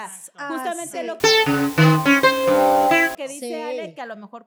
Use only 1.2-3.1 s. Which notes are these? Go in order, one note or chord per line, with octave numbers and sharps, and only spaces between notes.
A4
C#3
D#3
C#4
C5
G2
E4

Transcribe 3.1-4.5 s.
que dice sí. Ale, que a lo mejor